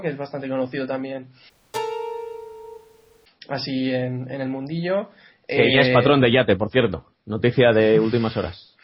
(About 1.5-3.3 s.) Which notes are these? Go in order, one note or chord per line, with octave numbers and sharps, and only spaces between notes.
A4 A#4 A#5